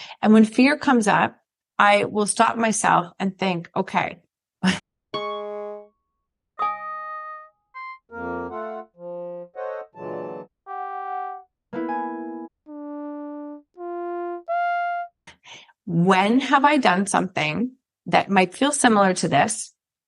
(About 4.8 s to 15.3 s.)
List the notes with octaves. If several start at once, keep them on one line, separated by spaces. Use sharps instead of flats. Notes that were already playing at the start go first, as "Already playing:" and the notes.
G#3 C#6
D#5 G#5 D#6
C6
F2 A#3 A#4
A3 F4 A4 F#5
F3
A4 C5 C#5 D#5 F#5
A#2 D3 E3 F#3 G#3 A5
G4 F#5
A#3 B3 E4
G#5
D4
F4
F5